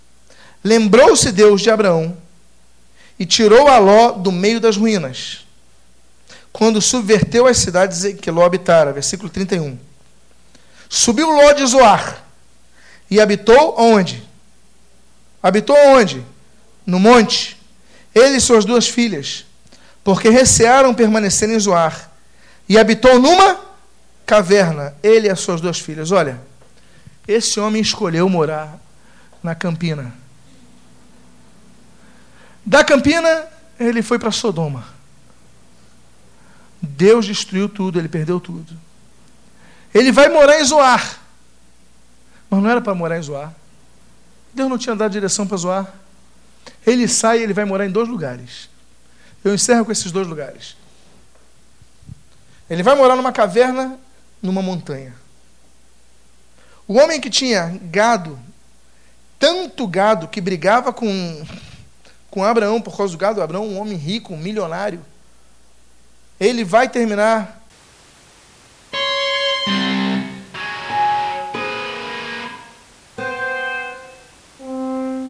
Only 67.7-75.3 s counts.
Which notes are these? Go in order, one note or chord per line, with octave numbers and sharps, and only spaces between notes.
C#5 C6
G3 C4
F#3 G#3
G#5
A#3 G#4 B4 C5
B3 C5 G5
C4